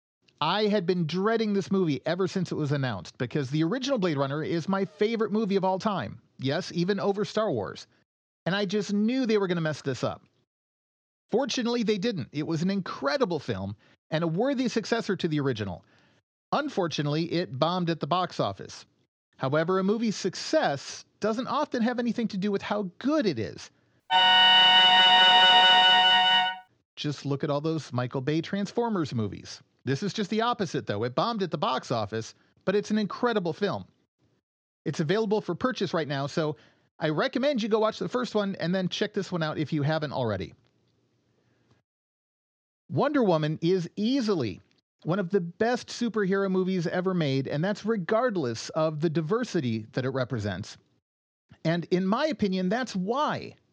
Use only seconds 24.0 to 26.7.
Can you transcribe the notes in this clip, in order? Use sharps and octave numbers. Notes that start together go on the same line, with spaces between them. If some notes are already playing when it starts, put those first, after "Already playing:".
F#5 A#5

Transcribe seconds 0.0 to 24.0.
I had been dreading this movie ever since it was announced because the original Blade Runner is my favorite movie of all time. Yes, even over Star Wars. And I just knew they were going to mess this up. Fortunately, they didn't. It was an incredible film, and a worthy successor to the original. Unfortunately, it bombed at the box office. However, a movie's success doesn't often have anything to do with how good it is.